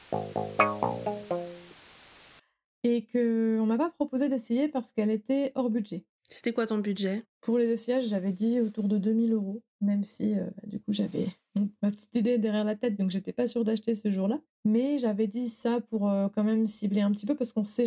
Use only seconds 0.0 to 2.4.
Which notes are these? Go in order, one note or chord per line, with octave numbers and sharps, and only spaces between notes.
G#1
G#1
G#2 C#5 D#5
A#1
G#3
F3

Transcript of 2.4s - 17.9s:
Et qu'on m'a pas proposé d'essayer parce qu'elle était hors budget. C'était quoi ton budget? Pour les essayages, j'avais dit autour de 2000 euros, même si euh, bah, du coup j'avais ma petite idée derrière la tête, donc j'étais pas sûre d'acheter ce jour-là. Mais j'avais dit ça pour euh, quand même cibler un petit peu parce qu'on sait